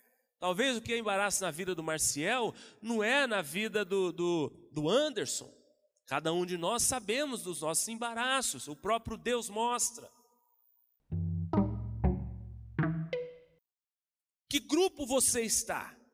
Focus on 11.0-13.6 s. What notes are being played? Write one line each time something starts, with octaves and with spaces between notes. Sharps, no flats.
F#2 E3
C2 A2 G3 D#4
C#2 F#3
D#3 E3
B4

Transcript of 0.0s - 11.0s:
Talvez o que é embaraço na vida do Marciel não é na vida do, do, do Anderson. Cada um de nós sabemos dos nossos embaraços, o próprio Deus mostra.